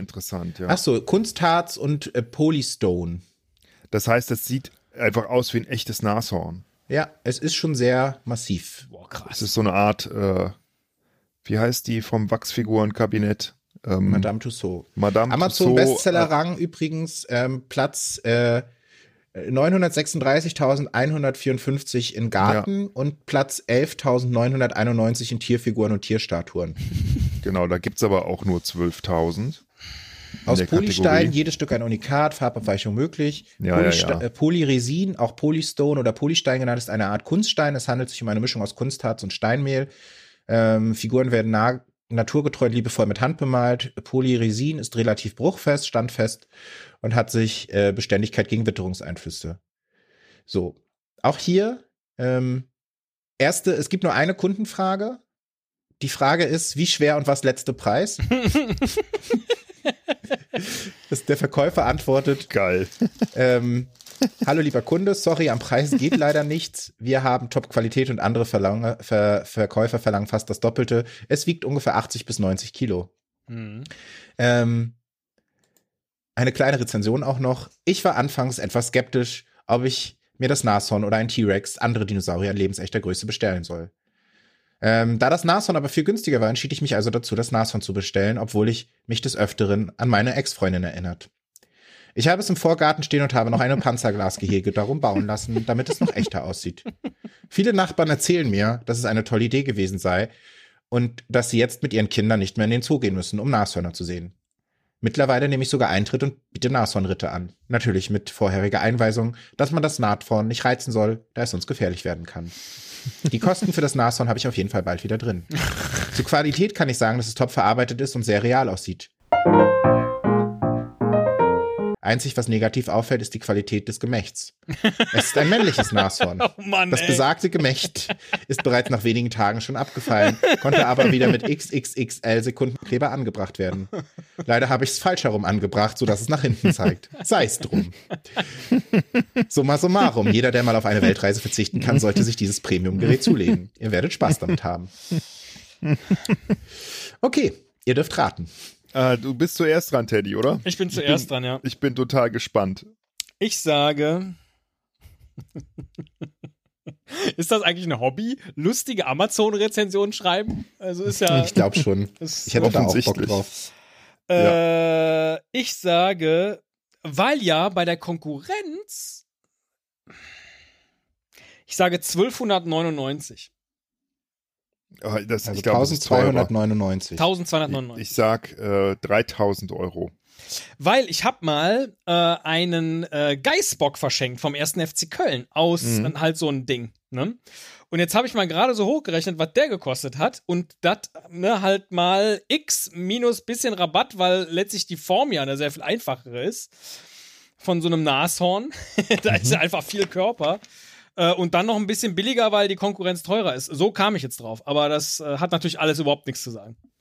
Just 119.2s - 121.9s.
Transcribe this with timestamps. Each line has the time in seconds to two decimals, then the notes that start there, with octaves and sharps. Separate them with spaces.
119.32 F5
119.45 G#2 F3
119.53 A#4
119.59 C5
119.84 A#1
120.24 A#2 G#3
120.62 A#1
121.01 A#2 G#3
121.13 D#5
121.26 C5
121.39 F2 A#4
121.78 G#3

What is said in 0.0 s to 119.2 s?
interessant, ja. Ach so, Kunstharz und äh, Polystone. Das heißt, es sieht einfach aus wie ein echtes Nashorn. Ja, es ist schon sehr massiv. Boah, Es krass. ist so eine Art, äh, wie heißt die vom Wachsfigurenkabinett? Ähm, Madame Tussauds. Madame Amazon Bestseller-Rang übrigens ähm, Platz äh, 936.154 in Garten und Platz 11.991 in Tierfiguren und Tierstatuen. Äh, genau, da gibt's aber auch nur 12.000. Aus Polystein, Kategorie. jedes Stück ein Unikat, Farbabweichung möglich. Ja, ja, Polyste- ja. Äh, Polyresin, auch Polystone oder Polystein genannt, ist eine Art Kunststein. Es handelt sich um eine Mischung aus Kunstharz und Steinmehl. Ähm, Figuren werden nah, naturgetreu und liebevoll mit Hand bemalt. Polyresin ist relativ bruchfest, standfest und hat sich äh, Beständigkeit gegen Witterungseinflüsse. So, auch hier ähm, erste, es gibt nur eine Kundenfrage. Die Frage ist, wie schwer und was letzte Preis? Das, der Verkäufer antwortet, Geil. ähm, Hallo lieber Kunde, sorry, am Preis geht leider nichts. Wir haben Top-Qualität und andere Verlange, Ver, Verkäufer verlangen fast das Doppelte. Es wiegt ungefähr 80 bis 90 Kilo. Mhm. Ähm, eine kleine Rezension auch noch. Ich war anfangs etwas skeptisch, ob ich mir das Nashorn oder ein T-Rex, andere Dinosaurier in lebensechter Größe bestellen soll. Ähm, da das Nashorn aber viel günstiger war, entschied ich mich also dazu, das Nashorn zu bestellen, obwohl ich mich des Öfteren an meine Ex-Freundin erinnert. Ich habe es im Vorgarten stehen und habe noch eine Panzerglasgehege darum bauen lassen, damit es noch echter aussieht. Viele Nachbarn erzählen mir, dass es eine tolle Idee gewesen sei und dass sie jetzt mit ihren Kindern nicht mehr in den Zoo gehen müssen, um Nashörner zu sehen. Mittlerweile nehme ich sogar Eintritt und biete Nashornritte an. Natürlich mit vorheriger Einweisung, dass man das Nashorn nicht reizen soll, da es sonst gefährlich werden kann. Die Kosten für das Nashorn habe ich auf jeden Fall bald wieder drin. Zur Qualität kann ich sagen, dass es top verarbeitet ist und sehr real aussieht.